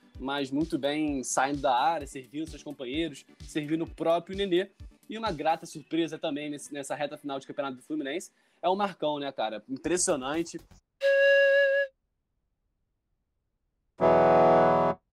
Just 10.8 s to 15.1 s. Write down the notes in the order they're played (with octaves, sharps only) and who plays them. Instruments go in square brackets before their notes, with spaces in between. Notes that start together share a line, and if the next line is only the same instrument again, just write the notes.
[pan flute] C#5
[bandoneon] E2 B2 E3 F#3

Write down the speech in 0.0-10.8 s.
mas muito bem saindo da área, servindo seus companheiros, servindo o próprio Nenê. E uma grata surpresa também nessa reta final de campeonato do Fluminense é o Marcão, né, cara? Impressionante.